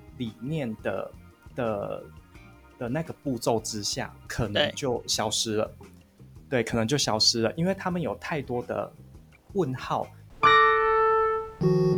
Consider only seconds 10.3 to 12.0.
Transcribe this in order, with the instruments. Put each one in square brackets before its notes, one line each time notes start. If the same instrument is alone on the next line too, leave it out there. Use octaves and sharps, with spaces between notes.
[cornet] A4 [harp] D6 F#6 A#6
[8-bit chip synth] D#3 F3 F#4